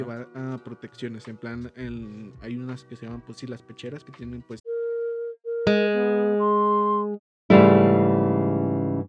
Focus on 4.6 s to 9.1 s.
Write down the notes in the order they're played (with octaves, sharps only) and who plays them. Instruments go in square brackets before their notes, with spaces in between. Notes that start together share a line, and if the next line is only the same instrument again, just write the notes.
[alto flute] A#4
A#4
[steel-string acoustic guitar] G#3
[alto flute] B3
C6
[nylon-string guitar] G#2 C#3 E3 G3 A3 E4